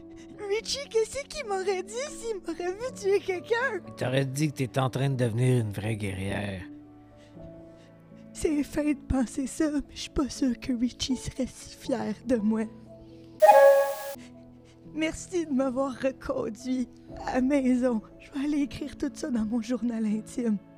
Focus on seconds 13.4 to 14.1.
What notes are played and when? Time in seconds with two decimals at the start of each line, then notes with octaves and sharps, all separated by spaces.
13.42 D#5
13.47 G#5
13.53 C#5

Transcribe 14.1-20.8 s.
Merci de m'avoir reconduit à la maison. Je vais aller écrire tout ça dans mon journal intime.